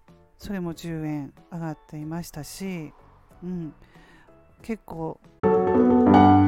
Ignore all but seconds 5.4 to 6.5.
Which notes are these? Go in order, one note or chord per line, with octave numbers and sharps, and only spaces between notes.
F#3 A4
A4
B3
A4
G2
F#5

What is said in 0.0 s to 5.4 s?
それも10円上がっていましたし、うん、結構